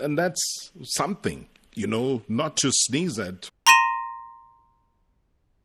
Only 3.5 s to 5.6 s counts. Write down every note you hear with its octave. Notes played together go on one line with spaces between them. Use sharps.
A#5 C6 A#6 D#7 E7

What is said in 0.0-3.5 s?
and that's something, you know, not to sneeze at